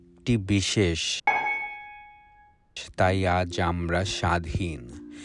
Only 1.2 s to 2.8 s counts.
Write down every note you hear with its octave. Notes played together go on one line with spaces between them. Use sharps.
G#5 C#7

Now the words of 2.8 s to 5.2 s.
তাই আজ আমরা স্বাধীন।